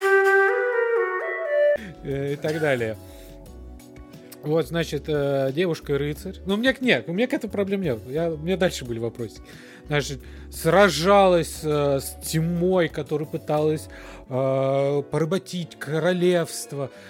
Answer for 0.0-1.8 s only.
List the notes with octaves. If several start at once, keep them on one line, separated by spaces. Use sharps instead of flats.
G4
G4
B4
A#4
F#4
E5
D5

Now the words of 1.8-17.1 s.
э, и так далее. Вот, значит, э, девушка-рыцарь. Ну, у меня нет, у меня к этому проблем нет. Я, у меня дальше были вопросы значит, сражалась э, с тьмой, которая пыталась э, поработить королевство.